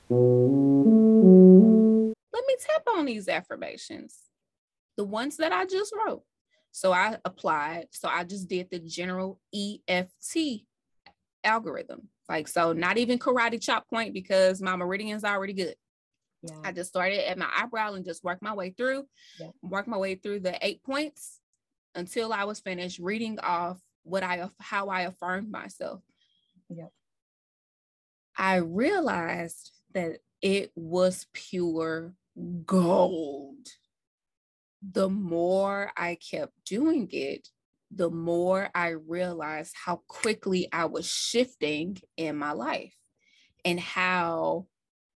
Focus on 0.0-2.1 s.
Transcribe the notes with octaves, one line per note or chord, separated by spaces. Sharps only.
B2
C#3
A3
F#3
A3